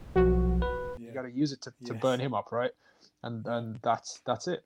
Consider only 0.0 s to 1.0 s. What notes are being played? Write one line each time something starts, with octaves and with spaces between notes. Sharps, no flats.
B1 F3 F#4
B4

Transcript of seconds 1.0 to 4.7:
You got to use it to, to burn him up, right? And and that's that's it.